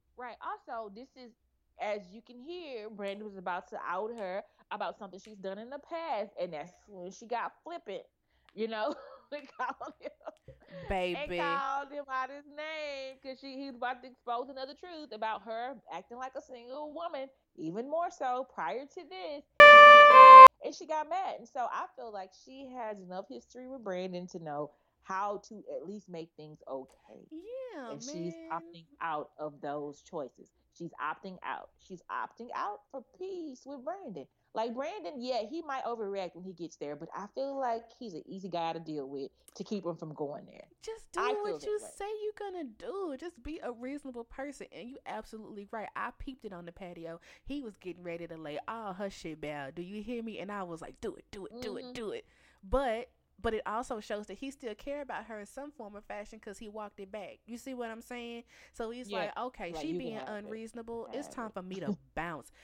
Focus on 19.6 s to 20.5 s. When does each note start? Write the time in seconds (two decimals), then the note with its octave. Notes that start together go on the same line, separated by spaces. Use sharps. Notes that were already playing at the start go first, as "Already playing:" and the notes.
Already playing: D5
20.13 C5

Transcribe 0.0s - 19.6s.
Right. Also, this is as you can hear, Brandon was about to out her about something she's done in the past, and that's when she got flippant. You know, and called him, baby, and called him out his name because she he's about to expose another truth about her acting like a single woman, even more so prior to this,